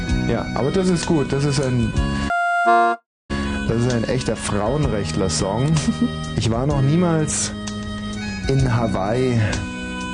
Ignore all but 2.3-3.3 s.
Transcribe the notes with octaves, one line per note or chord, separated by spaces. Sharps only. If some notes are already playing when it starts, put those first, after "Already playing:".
Already playing: F5
A#3 F4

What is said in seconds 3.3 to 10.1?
das ist ein echter Frauenrechtler-Song. Ich war noch niemals in Hawaii,